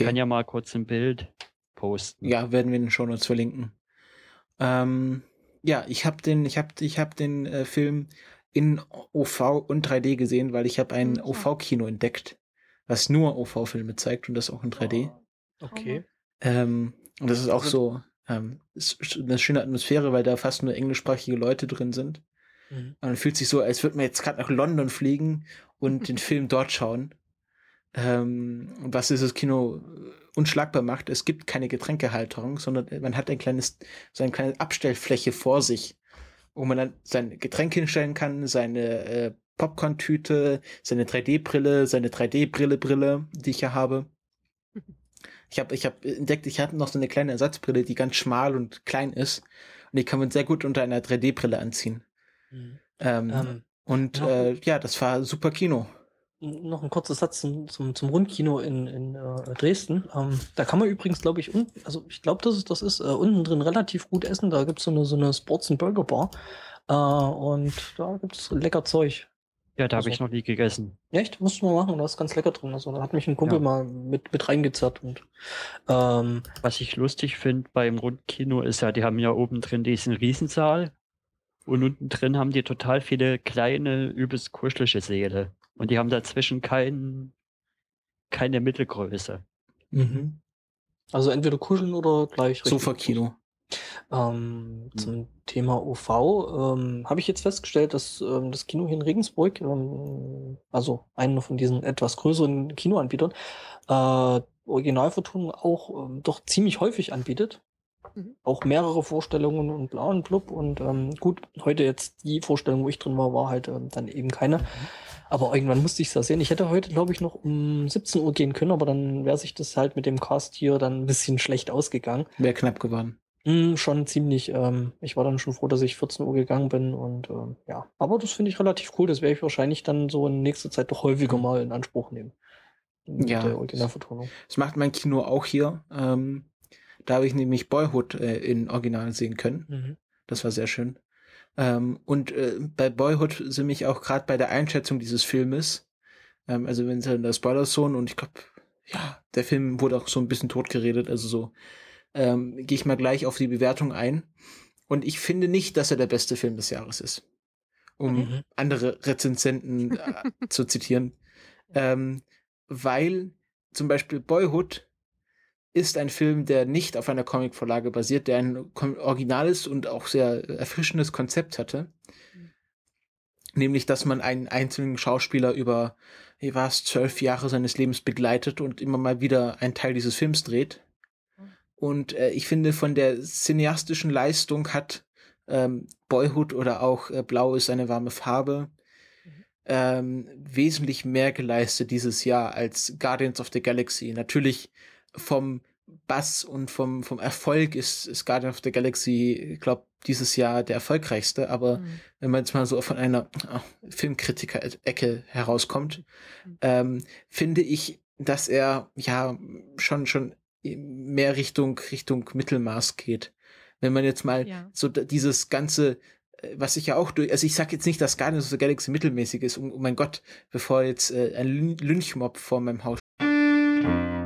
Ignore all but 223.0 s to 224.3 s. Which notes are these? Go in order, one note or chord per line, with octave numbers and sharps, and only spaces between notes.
D4
F2